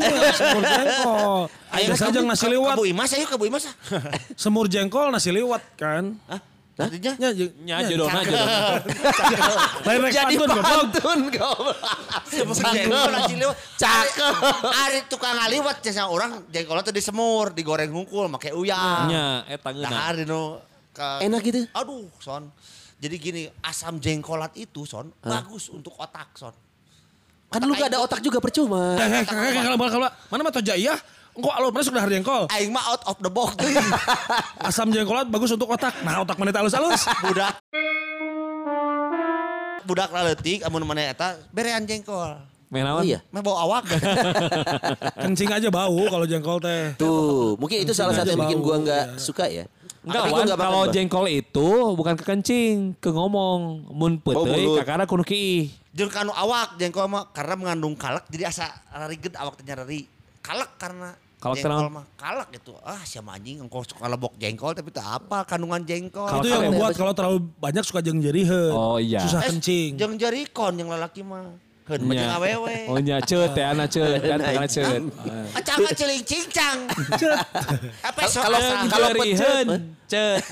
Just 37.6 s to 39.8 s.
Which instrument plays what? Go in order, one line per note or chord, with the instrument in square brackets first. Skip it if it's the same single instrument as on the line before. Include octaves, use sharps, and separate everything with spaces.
[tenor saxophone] D#4
[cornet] D#4
D4
[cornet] E4 [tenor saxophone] F4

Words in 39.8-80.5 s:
budak laletik amun mana eta berean jengkol. Oh Menawan. iya. Mah bau awak. Kencing aja bau kalau jengkol teh. Tuh, mungkin itu salah satu yang bikin gua nggak Iya. suka ya. Enggak, Wan, kalau jengkol itu bukan ke kencing, ke ngomong. Mun Oh, peuteuy mulut. kakara kudu kiih. Jeung kanu awak jengkol mah karena mengandung kalak jadi asa rariged awak teh nyari. Kalak karena Kalak jengkol mah kalak gitu. Ah, siapa anjing engkau suka lebok jengkol tapi tak apa kandungan jengkol. Kalau itu yang membuat kalau terlalu banyak suka jeng jeriheun. Oh, iya. Susah Eh, kencing. Jeung jarikon yang lalaki mah. Heun mah jeung awewe. Oh nya ceut teh ana ceut kan tangan ceut. Acang celing cincang. Apa sok Kalau- kalau pecet, ceut